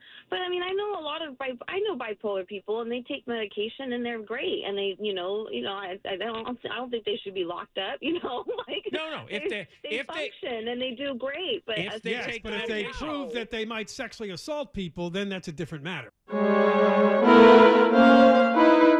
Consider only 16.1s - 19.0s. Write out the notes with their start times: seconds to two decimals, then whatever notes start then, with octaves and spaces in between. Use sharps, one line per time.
16.31 G3 G#3 C#5
17.23 A3 B3 E4 F4 A#4 B4
17.90 A#3 C#4 C5 F5
18.55 D#4 E4 B4